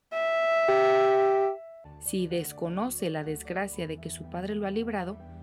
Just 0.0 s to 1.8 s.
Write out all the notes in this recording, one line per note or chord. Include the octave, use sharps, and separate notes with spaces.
E5
G4